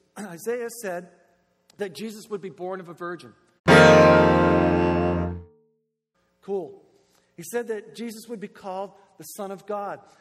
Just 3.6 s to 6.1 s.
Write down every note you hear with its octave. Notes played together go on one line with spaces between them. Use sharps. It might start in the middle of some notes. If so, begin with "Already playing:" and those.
F2 D#3 F3 G3 A#3 D#4 A4